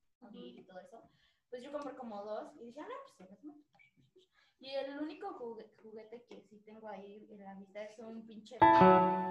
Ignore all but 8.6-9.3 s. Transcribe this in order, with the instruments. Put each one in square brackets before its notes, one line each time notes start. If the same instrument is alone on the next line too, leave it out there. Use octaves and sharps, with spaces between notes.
[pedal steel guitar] E4 [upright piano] A5
[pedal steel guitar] F#3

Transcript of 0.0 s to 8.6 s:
abrir y todo eso. Pues yo compré como dos y dije, ah, no, pues se las meto. Y el único jugue- juguete que sí tengo ahí en la vista es un pinche